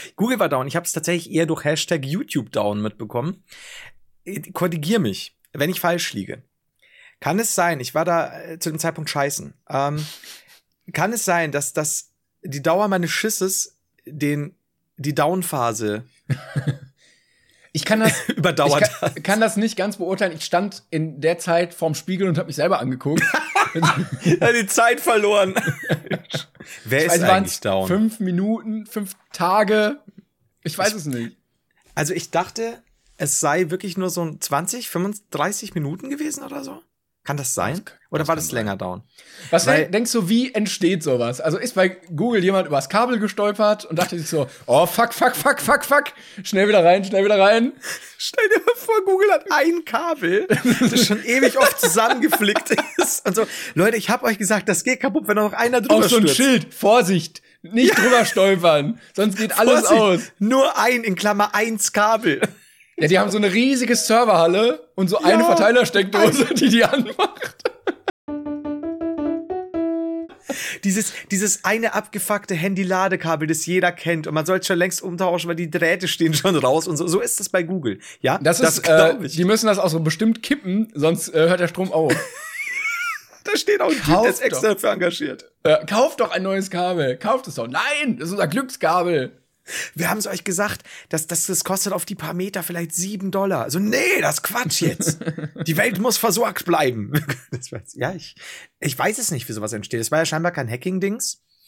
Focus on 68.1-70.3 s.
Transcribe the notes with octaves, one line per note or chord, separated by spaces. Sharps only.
D4
D4
D4
E4
E4
D4
E4
F#4
E4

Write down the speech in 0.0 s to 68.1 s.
Google war down. Ich habe es tatsächlich eher durch Hashtag YouTube down mitbekommen. Äh, korrigier mich, wenn ich falsch liege. Kann es sein, ich war da äh, zu dem Zeitpunkt scheißen, ähm, kann es sein, dass das die Dauer meines Schisses den die Down-Phase Ich kann das überdauert. Ich kann, kann, das nicht ganz beurteilen. Ich stand in der Zeit vorm Spiegel und habe mich selber angeguckt. ja, die Zeit verloren. Wer ist weiß, eigentlich down? Fünf Minuten, fünf Tage. Ich weiß ich, es nicht. Also ich dachte, es sei wirklich nur so 20, 35 Minuten gewesen oder so. Kann das sein? Oder das war das sein. länger down? Was Weil, denkst du, wie entsteht sowas? Also ist bei Google jemand übers Kabel gestolpert und dachte sich so, oh fuck, fuck, fuck, fuck, fuck, schnell wieder rein, schnell wieder rein. Stell dir mal vor, Google hat ein Kabel, das schon ewig oft zusammengeflickt ist. Und so, Leute, ich hab euch gesagt, das geht kaputt, wenn noch einer drüber Auf so ein stürzt. Schild, Vorsicht, nicht ja. drüber stolpern, sonst geht alles Vorsicht, aus. Nur ein, in Klammer eins Kabel. Ja, die haben so eine riesige Serverhalle und so eine ja, Verteilersteckdose, die die anmacht.